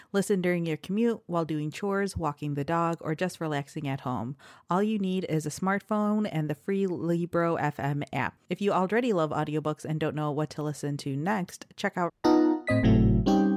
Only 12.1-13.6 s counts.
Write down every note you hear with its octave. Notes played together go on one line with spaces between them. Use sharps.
B3 D#4 F4 F#5 A5 A#5
A2 C4 D#5 B6
G#1 A2 C3 F#3 A3 E4
G3 C4 C#4 D#4 G4 G5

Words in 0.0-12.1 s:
Listen during your commute, while doing chores, walking the dog, or just relaxing at home. All you need is a smartphone and the free Libro FM app. If you already love audiobooks and don't know what to listen to next, check out